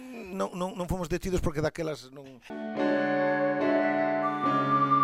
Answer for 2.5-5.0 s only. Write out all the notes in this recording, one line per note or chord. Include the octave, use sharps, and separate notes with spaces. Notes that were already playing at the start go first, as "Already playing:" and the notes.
Already playing: A3 D4 F#4
D3 G#3 D4 F#4 C#5
D3 G#3 D4 F#4 E5
E5
D6
C#3 G#3 C#4